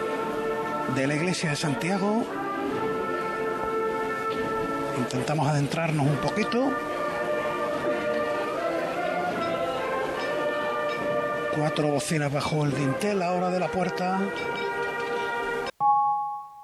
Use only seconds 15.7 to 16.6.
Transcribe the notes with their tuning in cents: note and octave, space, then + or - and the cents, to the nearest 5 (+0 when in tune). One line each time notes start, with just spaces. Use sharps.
G#5 +0 C#6 -5